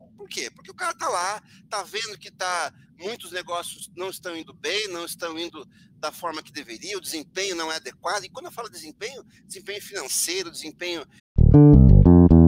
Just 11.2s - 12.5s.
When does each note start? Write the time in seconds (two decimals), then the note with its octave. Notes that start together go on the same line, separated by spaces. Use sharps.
11.38 D1
11.54 D3
11.73 C2
11.89 G1
12.06 F2
12.31 E2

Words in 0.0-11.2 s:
Por quê? Porque o cara está lá, está vendo que tá, muitos negócios não estão indo bem, não estão indo da forma que deveria, o desempenho não é adequado. E quando eu falo desempenho, desempenho financeiro, desempenho